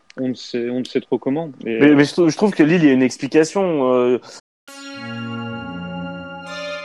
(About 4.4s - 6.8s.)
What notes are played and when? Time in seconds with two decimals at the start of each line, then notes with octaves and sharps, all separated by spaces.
4.68 C#4 F6
4.98 A#2
5.57 F2
6.46 D5 C6 D#6 F6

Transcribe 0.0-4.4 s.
on ne sait, on ne sait trop comment. Mais, mais, mais je, trouve, que Lille il y a une explication euh,